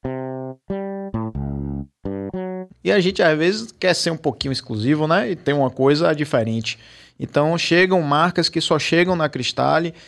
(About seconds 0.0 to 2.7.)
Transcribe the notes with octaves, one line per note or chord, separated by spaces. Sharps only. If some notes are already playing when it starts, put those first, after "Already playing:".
C3
G3
A2
C#2
G2
F#3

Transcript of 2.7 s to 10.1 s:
E a gente às vezes quer ser um pouquinho exclusivo, né? E tem uma coisa diferente. Então chegam marcas que só chegam na Cristale